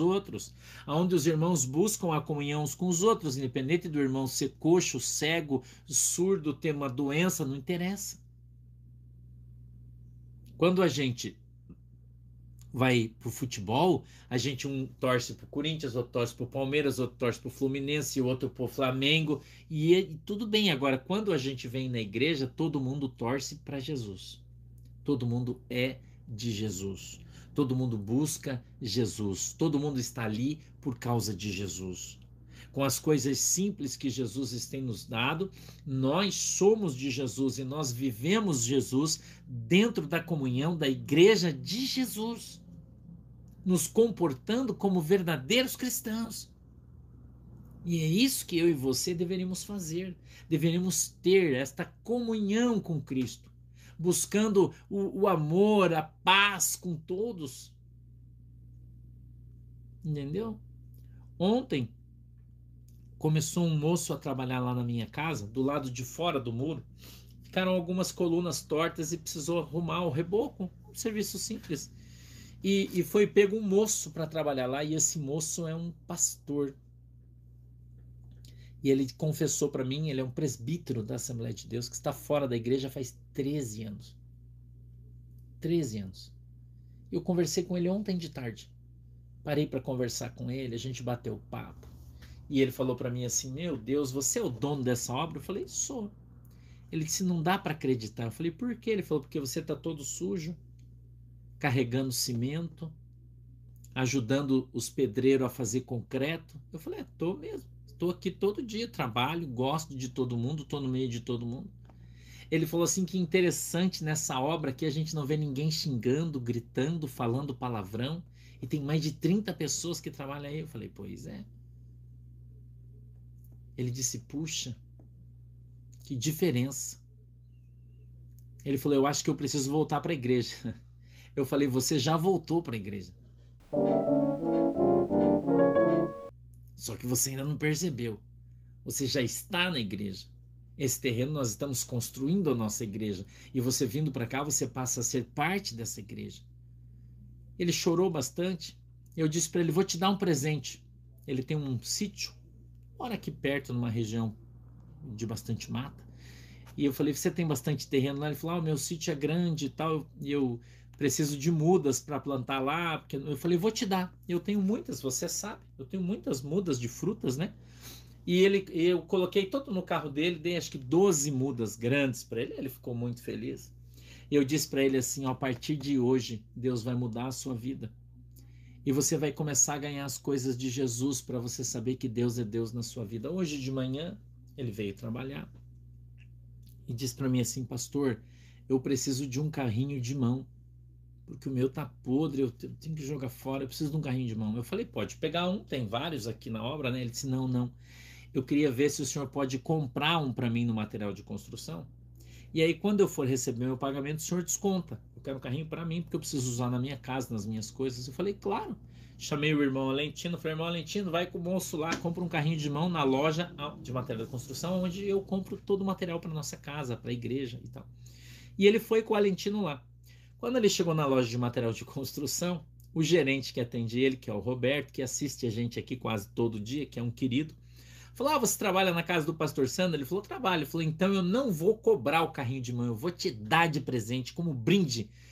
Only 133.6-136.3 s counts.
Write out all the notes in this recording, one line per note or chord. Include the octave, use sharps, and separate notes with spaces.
D3 G3 A#3 C#4 G4 D5
E5
E5
D3 A3 C#4 D5
E3 A#3 C#4 E4
F2 C#3 G3 C#4 F4 E5
E2 D3 G3 A#3 D4
C#3 F3 C#4
A#4
C#5
D3 F3 A3 E4 C#5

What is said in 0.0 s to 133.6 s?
outros, onde os irmãos buscam a comunhão uns com os outros, independente do irmão ser coxo, cego, surdo, ter uma doença, não interessa. Quando a gente vai pro futebol, a gente um torce pro Corinthians, outro torce pro Palmeiras, outro torce pro Fluminense, outro pro Flamengo, e, e tudo bem. Agora, quando a gente vem na igreja, todo mundo torce para Jesus. Todo mundo é de Jesus. Todo mundo busca Jesus. Todo mundo está ali por causa de Jesus. Com as coisas simples que Jesus tem nos dado, nós somos de Jesus e nós vivemos Jesus dentro da comunhão da igreja de Jesus, nos comportando como verdadeiros cristãos. E é isso que eu e você deveríamos fazer. Deveríamos ter esta comunhão com Cristo buscando o, o amor, a paz com todos. Entendeu? Ontem começou um moço a trabalhar lá na minha casa, do lado de fora do muro. Ficaram algumas colunas tortas e precisou arrumar o reboco, um serviço simples. E, e foi pego um moço para trabalhar lá, e esse moço é um pastor e ele confessou para mim, ele é um presbítero da Assembleia de Deus que está fora da igreja faz 13 anos. 13 anos. Eu conversei com ele ontem de tarde. Parei para conversar com ele, a gente bateu papo. E ele falou para mim assim: Meu Deus, você é o dono dessa obra? Eu falei: Sou. Ele disse: Não dá para acreditar. Eu falei: Por quê? Ele falou: Porque você está todo sujo, carregando cimento, ajudando os pedreiros a fazer concreto. Eu falei: É, tô mesmo. Estou aqui todo dia, trabalho, gosto de todo mundo, estou no meio de todo mundo. Ele falou assim que interessante nessa obra que a gente não vê ninguém xingando, gritando, falando palavrão. E tem mais de 30 pessoas que trabalham aí. Eu falei, pois é. Ele disse, puxa, que diferença. Ele falou, eu acho que eu preciso voltar para a igreja. Eu falei, você já voltou para a igreja.